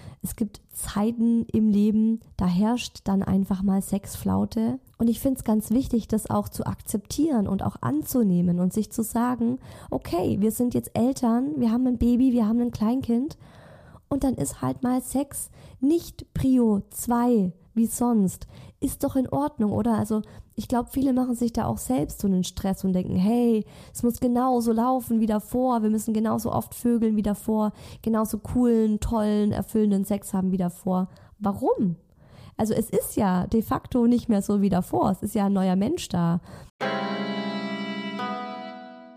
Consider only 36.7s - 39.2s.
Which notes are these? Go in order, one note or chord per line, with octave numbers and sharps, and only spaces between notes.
C#3 G3 G#3 C4 C#4 E4
B3